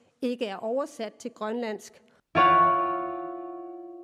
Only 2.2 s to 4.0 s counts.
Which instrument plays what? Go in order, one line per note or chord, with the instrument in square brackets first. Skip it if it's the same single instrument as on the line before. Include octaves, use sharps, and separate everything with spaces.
[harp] E4 F4 C#5 F#5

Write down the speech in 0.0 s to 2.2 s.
ikke er oversat til grønlandsk,